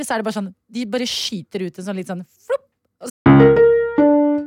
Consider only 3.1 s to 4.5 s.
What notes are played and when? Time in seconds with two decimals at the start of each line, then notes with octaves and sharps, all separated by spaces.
3.26 C#2
3.40 A#4
3.56 A#4
3.98 D4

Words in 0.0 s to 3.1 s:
så er det bare sånn De bare skyter ut en sånn litt sånn flopp, og